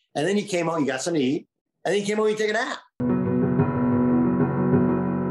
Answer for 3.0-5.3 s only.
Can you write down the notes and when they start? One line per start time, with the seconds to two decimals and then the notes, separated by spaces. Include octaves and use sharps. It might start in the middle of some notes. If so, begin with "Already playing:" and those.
Already playing: F#1 B2
3.09 F#3
3.26 B2
3.42 F#1
3.59 F#1
3.75 B2
3.92 B2
4.08 E2
4.24 F#3
4.40 F#1
4.57 F#3
4.73 F#1
4.89 F#3